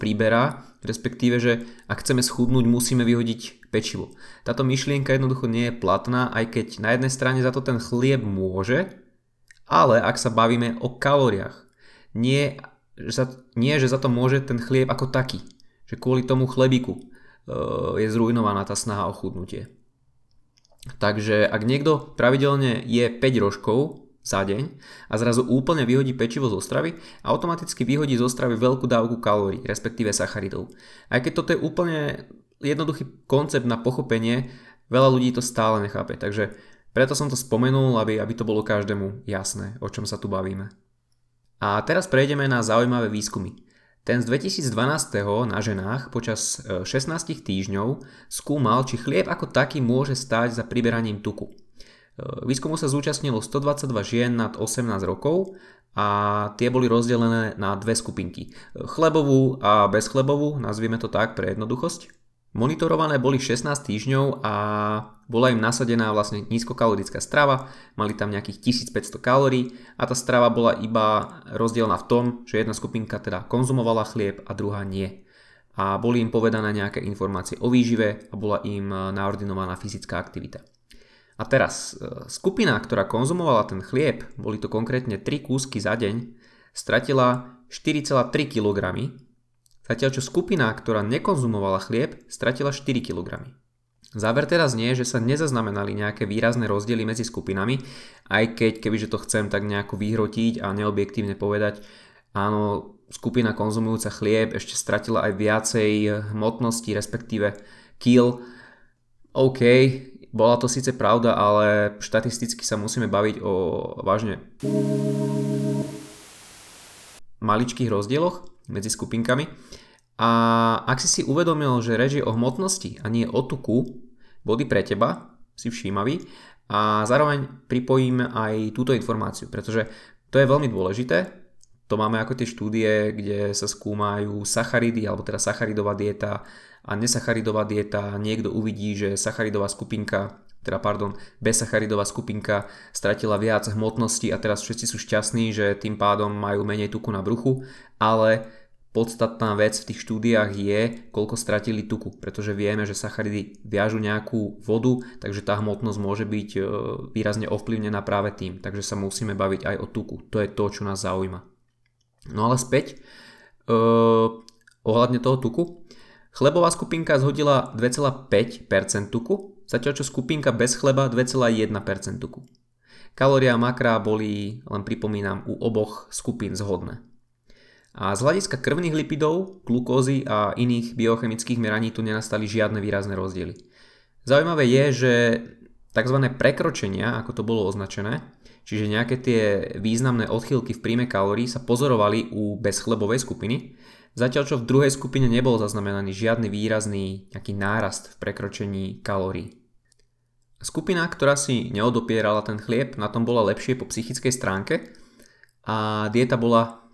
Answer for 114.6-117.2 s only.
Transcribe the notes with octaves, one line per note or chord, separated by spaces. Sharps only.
C#3 G#3 D#4